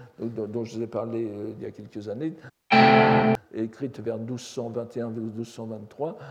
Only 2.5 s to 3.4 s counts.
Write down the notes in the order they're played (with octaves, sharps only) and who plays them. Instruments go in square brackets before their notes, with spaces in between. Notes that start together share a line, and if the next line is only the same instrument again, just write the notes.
[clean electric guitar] D2 C3 A3 A4 E5 G5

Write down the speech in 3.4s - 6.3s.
écrite vers 1221-1223,